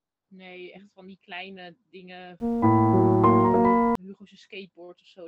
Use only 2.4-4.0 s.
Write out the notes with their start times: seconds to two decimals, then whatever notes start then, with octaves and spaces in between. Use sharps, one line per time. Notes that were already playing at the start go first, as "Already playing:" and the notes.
Already playing: A#3
2.62 A2 B5
2.93 F#3
3.24 A#3 C6
3.44 A#5
3.54 A#3
3.65 B5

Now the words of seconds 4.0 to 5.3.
Hugo's skateboard of zo.